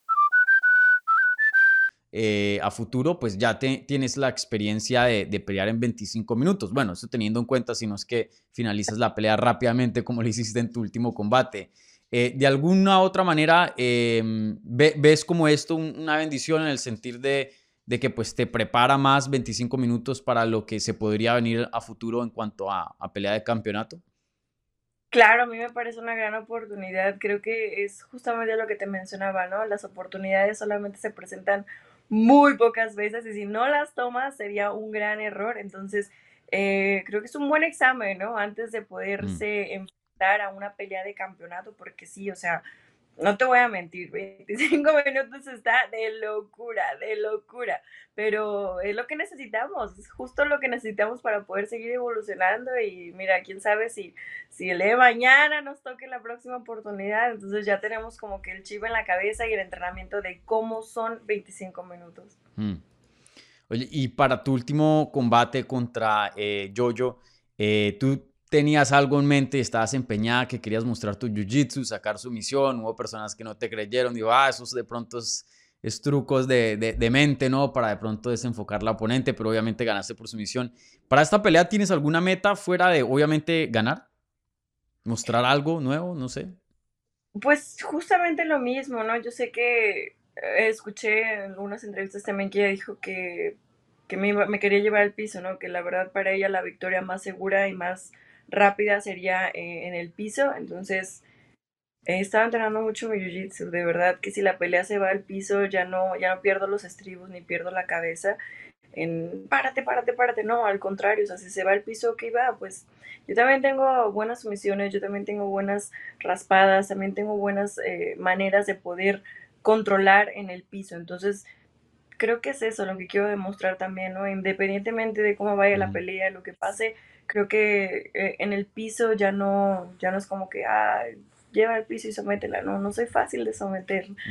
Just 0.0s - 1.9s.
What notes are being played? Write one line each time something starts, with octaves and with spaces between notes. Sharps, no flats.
E6
D6
F#6
G6
F#6
E6
G6
F#6
A6
G6